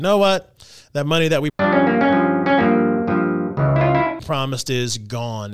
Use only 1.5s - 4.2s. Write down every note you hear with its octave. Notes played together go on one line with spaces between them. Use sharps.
G2 F3 D4
C#4
A#3
C#4
G2 F3
C#4
G2 F3 A#3
G2 F3
C#2 C#3 E3
E4
F4
E4